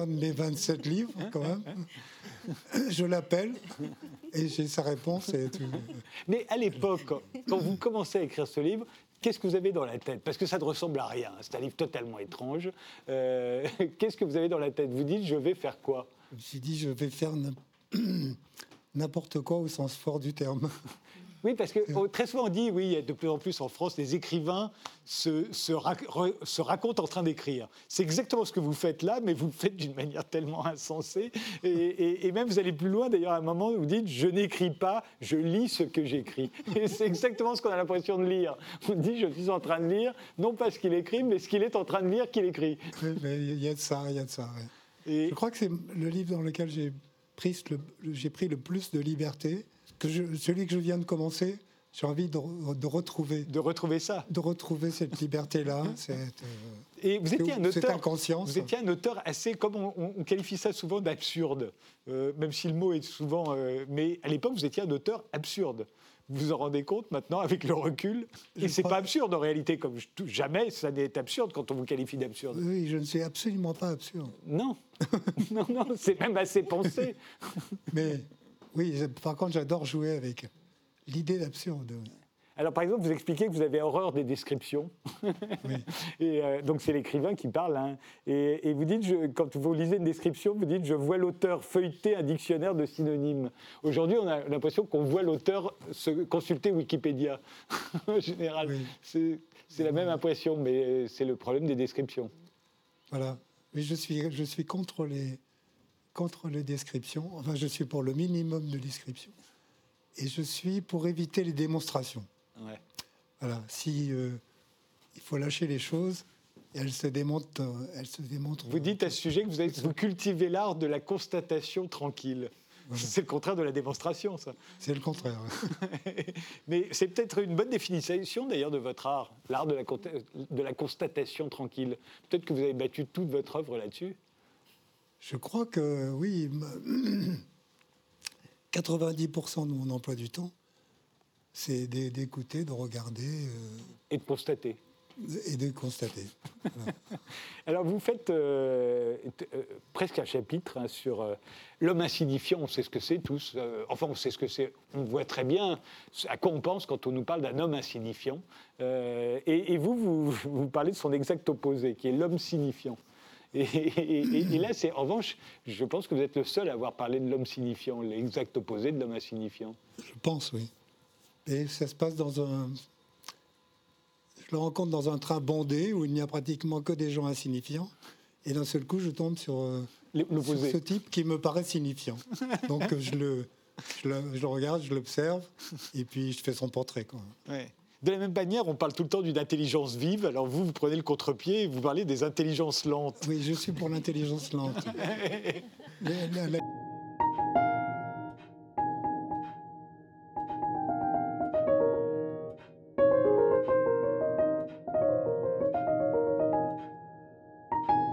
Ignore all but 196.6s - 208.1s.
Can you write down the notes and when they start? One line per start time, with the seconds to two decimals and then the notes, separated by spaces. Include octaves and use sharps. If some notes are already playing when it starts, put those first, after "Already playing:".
Already playing: G#5
197.20 A#5
197.38 G#5
197.55 F5
198.78 G#5
199.04 G#5
199.31 G#5
200.36 G#5
200.49 G#5
200.62 G#5
200.75 G5
200.89 F5
201.01 G5
201.14 F5
201.40 F5
201.54 D#5
201.67 C#5
201.80 A#4
201.93 A#4
202.98 C#5
203.11 C5
203.24 G#4
203.38 A#4
203.51 C5
203.68 C5
203.86 A#4
204.03 C#5
204.21 D#5
204.38 D#5
204.87 F5
204.94 D#5
205.01 C#5
205.09 C5
205.26 A#4
205.43 C5
205.60 C#5
205.74 F5
205.87 D#5
206.00 C#5
206.13 A#4
206.27 C#5
206.39 D#5
206.53 G#5
207.72 A#5
207.89 G#5